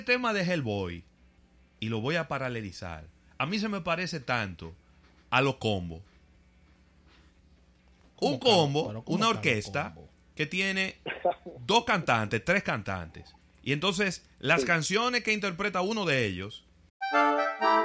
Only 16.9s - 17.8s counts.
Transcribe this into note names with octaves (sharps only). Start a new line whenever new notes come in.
G5
D4 A4 F5 A5
E5 G5
A3 E4 G4 G5 A#5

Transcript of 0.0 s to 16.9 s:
tema de Hellboy, y lo voy a paralelizar, a mí se me parece tanto a los combos. Un combo, una orquesta que tiene dos cantantes, tres cantantes. Y entonces las canciones que interpreta uno de ellos